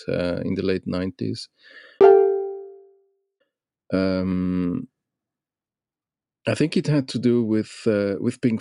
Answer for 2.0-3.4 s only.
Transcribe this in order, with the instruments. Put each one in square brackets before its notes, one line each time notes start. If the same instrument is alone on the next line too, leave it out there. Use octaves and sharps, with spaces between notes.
[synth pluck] G4 A4 F5 G5